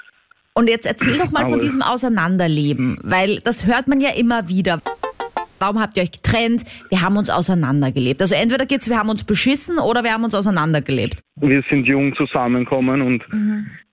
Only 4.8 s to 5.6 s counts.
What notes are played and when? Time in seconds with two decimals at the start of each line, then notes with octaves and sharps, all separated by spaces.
4.86 G4 A#4
5.03 A4 C5
5.20 G4 A#4
5.37 F4 A4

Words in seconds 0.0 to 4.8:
Und jetzt erzähl doch mal von diesem Auseinanderleben, weil das hört man ja immer wieder.